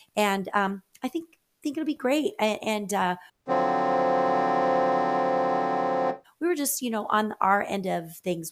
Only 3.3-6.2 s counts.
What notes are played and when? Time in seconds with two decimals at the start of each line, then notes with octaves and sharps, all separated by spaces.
3.48 D3 F3 F#3 C4